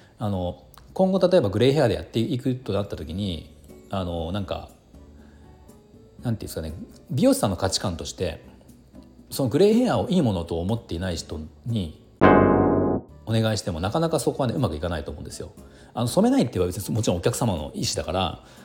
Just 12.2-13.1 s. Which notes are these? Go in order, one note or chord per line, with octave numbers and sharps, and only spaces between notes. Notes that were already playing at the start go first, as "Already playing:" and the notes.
G1 F#2 G#3 C5 F#5